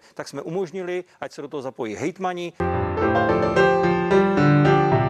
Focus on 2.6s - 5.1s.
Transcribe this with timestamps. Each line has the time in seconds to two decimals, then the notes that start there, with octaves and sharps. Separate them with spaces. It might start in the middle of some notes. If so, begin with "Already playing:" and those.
Already playing: F2 F3 G4 C5
2.74 G2
2.97 A4
3.01 A2 G4 C5
3.15 C5 F5
3.29 F3 A4 D5
3.42 A4 D5
3.56 F3 G4 C5
3.83 F3
4.11 G3
4.37 D3
4.65 F3 D4 G4
4.92 C3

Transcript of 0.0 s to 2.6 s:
tak jsme umožnili, ať se do toho zapojí hejtmani